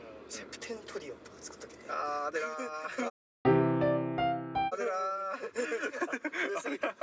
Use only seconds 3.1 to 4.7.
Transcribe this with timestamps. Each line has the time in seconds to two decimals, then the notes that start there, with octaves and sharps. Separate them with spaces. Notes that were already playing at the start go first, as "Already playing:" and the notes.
3.45 C3 E3 G4
3.81 D5
4.18 F5
4.55 G5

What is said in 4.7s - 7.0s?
あでらー。古すぎた。